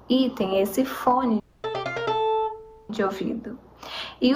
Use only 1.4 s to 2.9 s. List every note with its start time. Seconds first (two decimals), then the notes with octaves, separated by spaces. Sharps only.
1.64 A4
1.75 G4
1.86 F4
1.96 A#4
2.07 A4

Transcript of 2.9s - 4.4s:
de ouvido. E